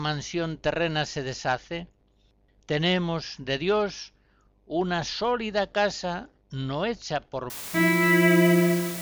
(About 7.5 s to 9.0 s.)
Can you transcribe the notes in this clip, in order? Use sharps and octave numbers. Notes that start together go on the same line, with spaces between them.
F3 E4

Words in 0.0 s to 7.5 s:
mansión terrena se deshace, tenemos de Dios una sólida casa no hecha por